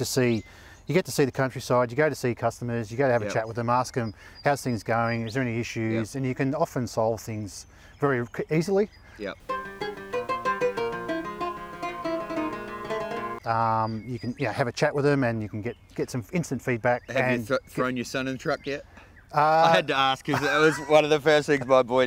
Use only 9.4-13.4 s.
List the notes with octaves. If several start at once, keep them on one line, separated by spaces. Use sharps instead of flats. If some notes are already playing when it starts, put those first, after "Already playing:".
G3 C5
G3
G3 G#4
G3
A#2 B4
A#2 C5
G3 C5
G3 B4
A#2 A#4
F3
F3 E4
G#3
G#3 F4
F3
F3
F4
A#2
F3 E4
G#3
E4
A#2 D#4
G#3
A#2
G#3
A3
G#3
A#3
A#2